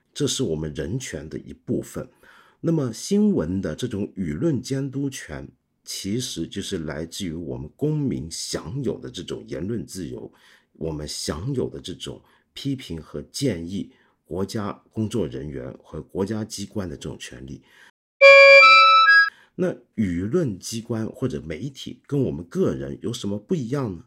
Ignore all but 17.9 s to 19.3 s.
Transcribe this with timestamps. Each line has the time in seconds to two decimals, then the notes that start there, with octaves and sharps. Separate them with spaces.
18.21 C#5 D7
18.61 E6
19.07 G#6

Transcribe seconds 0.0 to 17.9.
这是我们人权的一部分。那么，新闻的这种舆论监督权，其实就是来自于我们公民享有的这种言论自由，我们享有的这种批评和建议国家工作人员和国家机关的这种权利。